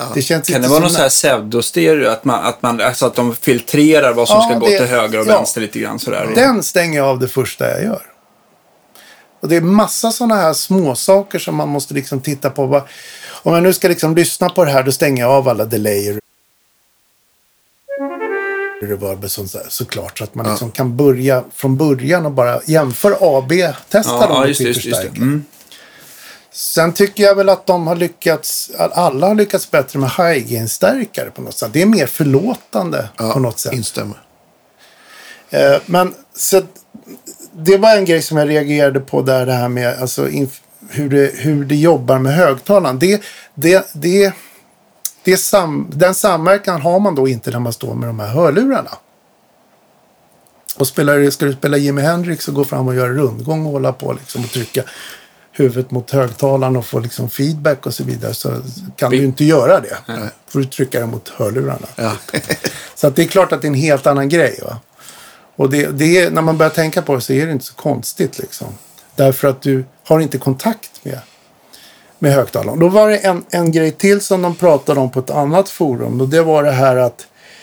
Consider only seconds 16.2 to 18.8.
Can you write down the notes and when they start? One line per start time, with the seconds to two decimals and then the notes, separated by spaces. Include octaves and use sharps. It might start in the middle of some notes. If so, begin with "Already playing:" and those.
17.89 C#5
17.99 C#4
18.09 F4
18.19 A4
18.29 G4